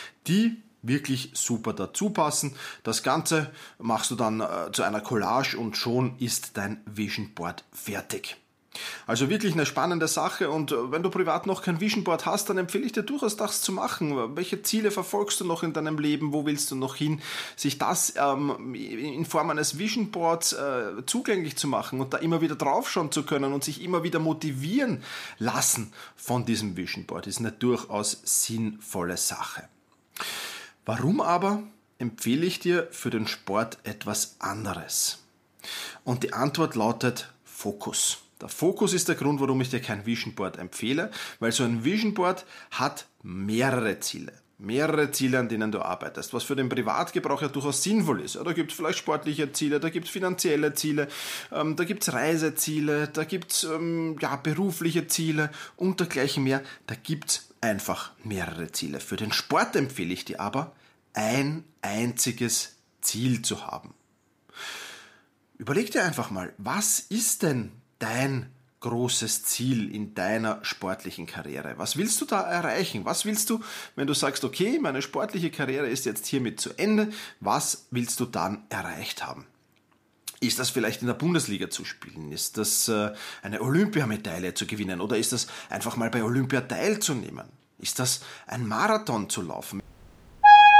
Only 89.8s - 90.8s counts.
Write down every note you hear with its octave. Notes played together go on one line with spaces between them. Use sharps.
G#5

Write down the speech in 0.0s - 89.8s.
die wirklich super dazu passen. Das Ganze machst du dann äh, zu einer Collage und schon ist dein Vision Board fertig. Also wirklich eine spannende Sache und äh, wenn du privat noch kein Vision Board hast, dann empfehle ich dir durchaus das zu machen. Welche Ziele verfolgst du noch in deinem Leben? Wo willst du noch hin? Sich das ähm, in Form eines Vision Boards äh, zugänglich zu machen und da immer wieder draufschauen zu können und sich immer wieder motivieren lassen von diesem Vision Board ist eine durchaus sinnvolle Sache. Warum aber empfehle ich dir für den Sport etwas anderes? Und die Antwort lautet Fokus. Der Fokus ist der Grund, warum ich dir kein Vision Board empfehle, weil so ein Vision Board hat mehrere Ziele. Mehrere Ziele, an denen du arbeitest, was für den Privatgebrauch ja durchaus sinnvoll ist. Ja, da gibt es vielleicht sportliche Ziele, da gibt es finanzielle Ziele, ähm, da gibt es Reiseziele, da gibt es ähm, ja, berufliche Ziele und dergleichen mehr. Da gibt es einfach mehrere Ziele. Für den Sport empfehle ich dir aber, ein einziges Ziel zu haben. Überleg dir einfach mal, was ist denn dein großes Ziel in deiner sportlichen Karriere? Was willst du da erreichen? Was willst du, wenn du sagst, okay, meine sportliche Karriere ist jetzt hiermit zu Ende, was willst du dann erreicht haben? Ist das vielleicht in der Bundesliga zu spielen? Ist das äh, eine Olympiamedaille zu gewinnen? Oder ist das einfach mal bei Olympia teilzunehmen? Ist das ein Marathon zu laufen?